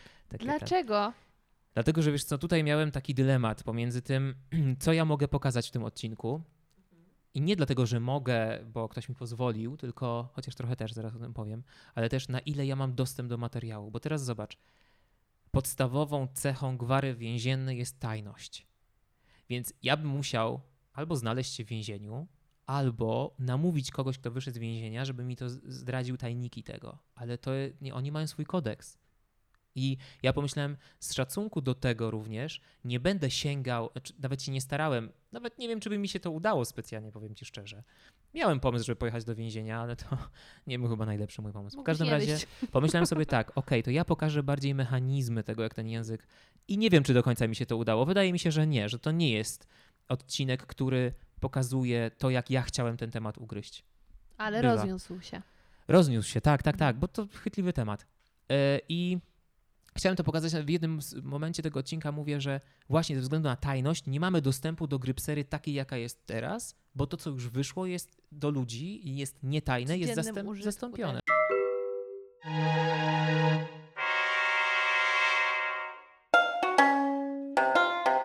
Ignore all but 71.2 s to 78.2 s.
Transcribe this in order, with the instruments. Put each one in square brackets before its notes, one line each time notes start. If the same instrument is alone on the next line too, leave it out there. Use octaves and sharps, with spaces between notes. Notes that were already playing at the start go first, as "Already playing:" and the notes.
[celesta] D#5 D6 E6 B6 C7
G4 B4
[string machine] D#3 B4 G#5 A#5
[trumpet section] D#4 F#4 G4 A#4 C5 C#5
[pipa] F5
F#4
C#4
C3
F4
C3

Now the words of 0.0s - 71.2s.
takie... ten- Dlaczego? Dlatego, że wiesz co, tutaj miałem taki dylemat pomiędzy tym, co ja mogę pokazać w tym odcinku. I nie dlatego, że mogę, bo ktoś mi pozwolił, tylko chociaż trochę też zaraz o tym powiem, ale też na ile ja mam dostęp do materiału. Bo teraz zobacz, podstawową cechą gwary więziennej jest tajność. Więc ja bym musiał albo znaleźć się w więzieniu, albo namówić kogoś, kto wyszedł z więzienia, żeby mi to zdradził tajniki tego. Ale to nie, oni mają swój kodeks. I ja pomyślałem, z szacunku do tego również nie będę sięgał, znaczy nawet się nie starałem, nawet nie wiem, czy by mi się to udało specjalnie, powiem ci szczerze. Miałem pomysł, żeby pojechać do więzienia, ale to nie był chyba najlepszy mój pomysł. W każdym razie pomyślałem sobie tak, okej, to ja pokażę bardziej mechanizmy tego, jak ten język. I nie wiem, czy do końca mi się to udało. Wydaje mi się, że nie, że to nie jest odcinek, który pokazuje to, jak ja chciałem ten temat ugryźć. Ale Bywa. rozniósł się. Rozniósł się, tak, tak, tak, bo to chytliwy temat. E, I chciałem to pokazać w jednym momencie tego odcinka. Mówię, że właśnie ze względu na tajność nie mamy dostępu do grypsery takiej, jaka jest teraz, bo to, co już wyszło, jest do ludzi i jest nietajne, jest zastęp, zastąpione.